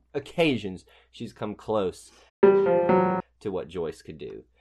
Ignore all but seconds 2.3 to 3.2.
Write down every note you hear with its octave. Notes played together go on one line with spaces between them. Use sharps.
G3
F3
F#3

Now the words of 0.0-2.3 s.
occasions she's come close